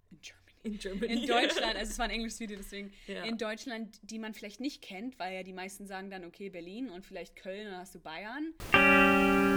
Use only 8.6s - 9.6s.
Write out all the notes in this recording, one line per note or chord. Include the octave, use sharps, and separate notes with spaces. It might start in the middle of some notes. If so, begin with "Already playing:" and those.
G3 C#4 G4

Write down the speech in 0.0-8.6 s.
In Germany. In Germany. In Deutschland, also es war ein englisches Video, deswegen Ja. in Deutschland, die man vielleicht nicht kennt, weil ja die meisten sagen dann, okay, Berlin und vielleicht Köln, dann hast du Bayern.